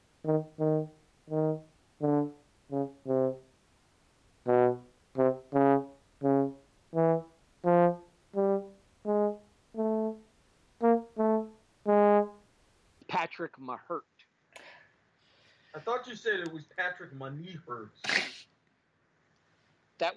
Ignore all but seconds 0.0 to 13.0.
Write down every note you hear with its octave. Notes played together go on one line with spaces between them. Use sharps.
D#3
D#3
D#3
D3
C#3
C3
B2
C3
C#3
C#3
E3
F3
G3
G#3
A3
A#3
A3
G#3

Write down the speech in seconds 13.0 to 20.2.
Patrick Mahert. I thought you said it was Patrick My. That